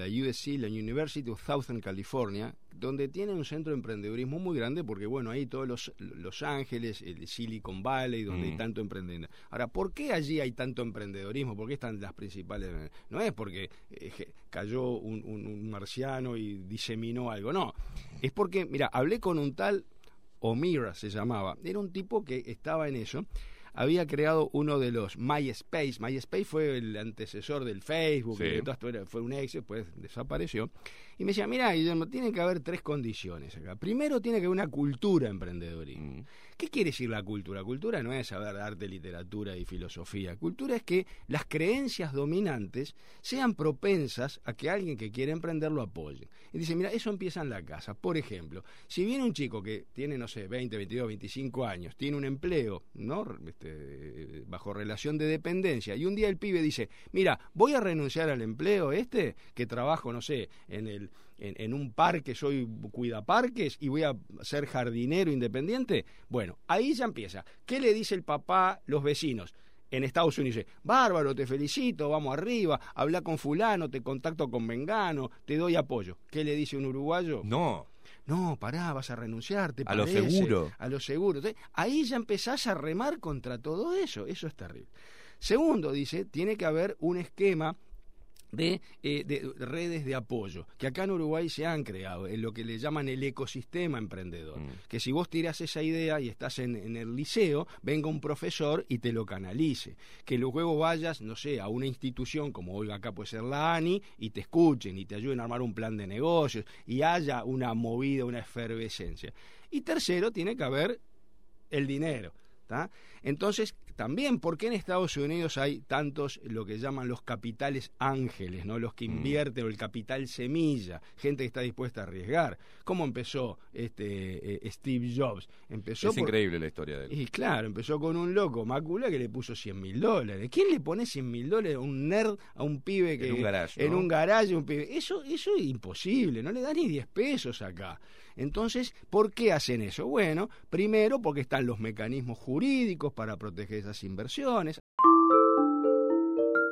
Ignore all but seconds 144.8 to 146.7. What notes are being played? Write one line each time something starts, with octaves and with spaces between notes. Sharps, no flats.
C6
E4 D6
A4 C5 E6
D4
A4 C5
E4
A#4 D5
F6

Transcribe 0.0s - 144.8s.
la USC, la University of Southern California, donde tiene un centro de emprendedurismo muy grande, porque bueno, ahí todos los, los Ángeles, el Silicon Valley, donde Mm. hay tanto emprendedor. Ahora, ¿por qué allí hay tanto emprendedorismo? ¿Por qué están las principales? No es porque eh, cayó un, un- un marciano y diseminó algo, no. Es porque, mira, hablé con un tal Omira se llamaba. Era un tipo que estaba en eso. Había creado uno de los MySpace. MySpace fue el antecesor del Facebook, Sí. y de fue un éxito, después desapareció. Y me decía, mira, Guillermo, tiene que haber tres condiciones acá. Primero, tiene que haber una cultura emprendedorismo. Mm. ¿Qué quiere decir la cultura? Cultura no es saber arte, literatura y filosofía. Cultura es que las creencias dominantes sean propensas a que alguien que quiere emprender lo apoye. Y dice, mira, eso empieza en la casa. Por ejemplo, si viene un chico que tiene, no sé, 20, 22, 25 años, tiene un empleo, ¿no? Este, bajo relación de dependencia, y un día el pibe dice, mira, voy a renunciar al empleo este, que trabajo, no sé, en el en, en un parque, soy cuidaparques y voy a ser jardinero independiente. Bueno, ahí ya empieza. ¿Qué le dice el papá, los vecinos? En Estados Unidos bárbaro, te felicito, vamos arriba, habla con fulano, te contacto con Mengano, te doy apoyo. ¿Qué le dice un uruguayo? No, No, pará, vas a renunciar, te A lo seguro. A lo seguro. Entonces, ahí ya empezás a remar contra todo eso. Eso es terrible. Segundo, dice, tiene que haber un esquema de, eh, de redes de apoyo, que acá en Uruguay se han creado, en lo que le llaman el ecosistema emprendedor. Mm. Que si vos tirás esa idea y estás en, en el liceo, venga un profesor y te lo canalice. Que luego vayas, no sé, a una institución como hoy acá puede ser la ANI y te escuchen y te ayuden a armar un plan de negocios y haya una movida, una efervescencia. Y tercero, tiene que haber el dinero. ¿tá? Entonces, también, ¿por qué en Estados Unidos hay tantos, lo que llaman los capitales ángeles, ¿no? los que invierten, o el capital semilla, gente que está dispuesta a arriesgar? ¿Cómo empezó este eh, Steve Jobs? Empezó es por- increíble la historia de él. y claro, empezó con un loco, Macula, que le puso 100 mil dólares. ¿Quién le pone 100 mil dólares a un nerd, a un pibe que... En un garage, En ¿no? un garaje, un pibe. Eso, eso es imposible, no le da ni 10 pesos acá. Entonces, ¿por qué hacen eso? Bueno, primero porque están los mecanismos jurídicos para proteger esas inversiones.